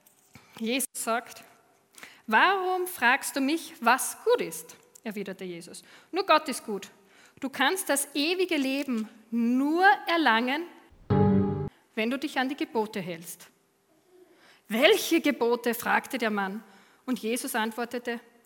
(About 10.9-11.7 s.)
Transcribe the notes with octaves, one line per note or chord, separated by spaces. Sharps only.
G2 D3 G3 G#4